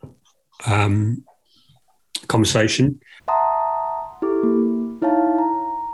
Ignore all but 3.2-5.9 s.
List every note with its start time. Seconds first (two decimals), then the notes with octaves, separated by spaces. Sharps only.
3.28 E5 F#5 A5 A#5 C6 D#6
4.22 E4 G4 A4 D6
4.43 A#3
5.02 D#4 E4 C#5 F5 A5
5.38 A#5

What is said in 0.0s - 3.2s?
um, conversation.